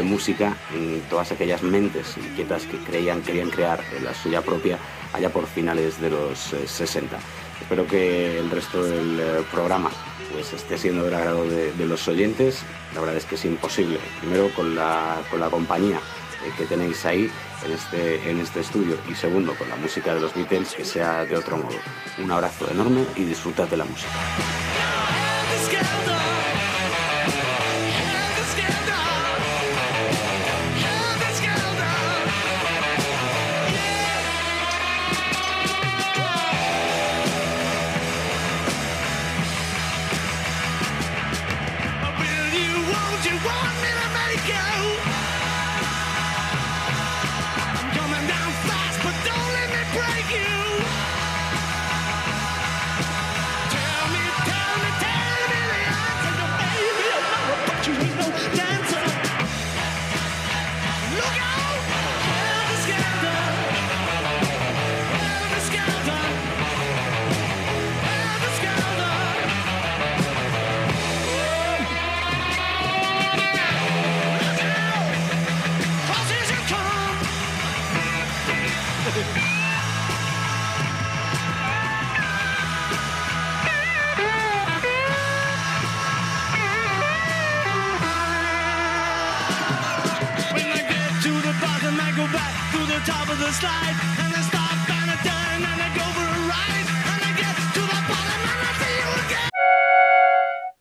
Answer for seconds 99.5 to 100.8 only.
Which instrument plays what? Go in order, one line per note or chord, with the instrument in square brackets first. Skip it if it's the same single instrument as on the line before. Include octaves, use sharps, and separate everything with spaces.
[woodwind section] C#5 F5 F#5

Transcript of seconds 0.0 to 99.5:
música en todas aquellas mentes inquietas que creían querían crear la suya propia allá por finales de los eh, 60. Espero que el resto del eh, programa pues esté siendo del agrado de, de los oyentes. La verdad es que es imposible. Primero con la, con la compañía que tenéis ahí en este, en este estudio y segundo con la música de los Beatles que sea de otro modo. Un abrazo enorme y disfrutad de la música.